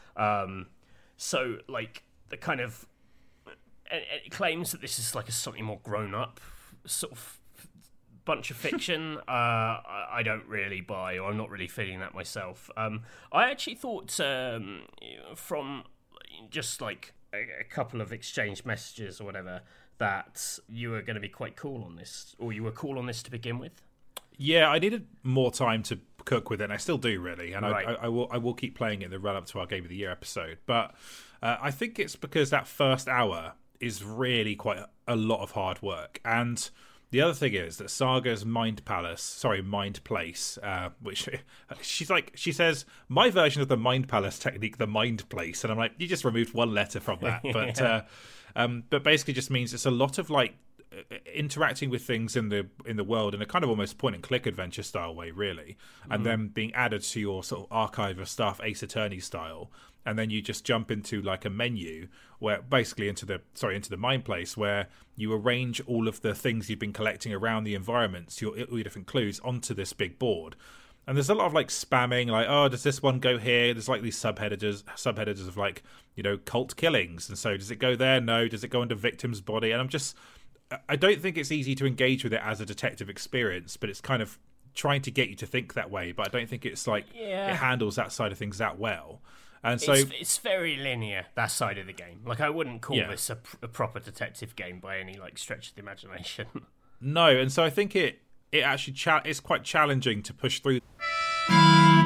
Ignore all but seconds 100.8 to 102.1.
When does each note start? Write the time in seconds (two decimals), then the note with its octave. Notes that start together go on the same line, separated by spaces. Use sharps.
101.00 D5 E5
101.49 D#3 F#3 A3 D4 E4 F5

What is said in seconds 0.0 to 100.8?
um, so like the kind of it, it claims that this is like a something more grown up sort of bunch of fiction, uh, I don't really buy, or I'm not really feeling that myself. Um, I actually thought um, from just like a, a, couple of exchange messages or whatever that you were going to be quite cool on this, or you were cool on this to begin with. Yeah, I needed more time to cook with it, and I still do really, and right. I, I, I, will I will keep playing it in the run up to our Game of the Year episode. But uh, I think it's because that first hour is really quite a, a lot of hard work, and the other thing is that Saga's Mind Palace, sorry, Mind Place, uh, which she's like, she says, my version of the Mind Palace technique, the Mind Place, and I'm like, you just removed one letter from that, but yeah. uh, um, but basically just means it's a lot of like uh, interacting with things in the in the world in a kind of almost point and click adventure style way, really, and mm. then being added to your sort of archive of stuff, Ace Attorney style, and then you just jump into like a menu where basically into the sorry into the mind place where you arrange all of the things you've been collecting around the environments your, your different clues onto this big board. And there's a lot of like spamming like oh does this one go here? There's like these subheaders subheaders of like you know cult killings. And so does it go there? No. Does it go into victim's body? And i'm just i don't think it's easy to engage with it as a detective experience but it's kind of trying to get you to think that way but i don't think it's like yeah. it handles that side of things that well and so it's, it's, very linear that side of the game. Like I wouldn't call yeah. this a, a, proper detective game by any like stretch of the imagination. no, and so I think it it actually cha- it's quite challenging to push through